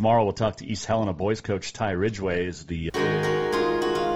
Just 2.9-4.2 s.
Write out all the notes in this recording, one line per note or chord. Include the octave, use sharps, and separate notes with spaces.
G#2 D#3 G#3 D#4 F#4
F#4 A#4
F4 G#4
F#4
F4